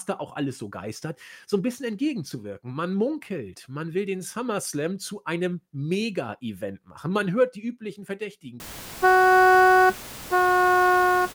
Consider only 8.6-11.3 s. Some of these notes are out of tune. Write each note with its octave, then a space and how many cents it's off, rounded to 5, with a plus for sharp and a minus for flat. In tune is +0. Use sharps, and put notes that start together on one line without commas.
F#4 +5
F#4 -35